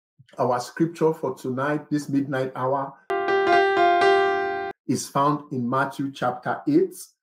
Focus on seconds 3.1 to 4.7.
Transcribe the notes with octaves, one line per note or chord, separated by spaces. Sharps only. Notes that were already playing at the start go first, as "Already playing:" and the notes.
Already playing: F4 G4
G4
F4
G4
F4
G4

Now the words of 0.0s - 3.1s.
our scripture for tonight, this midnight hour,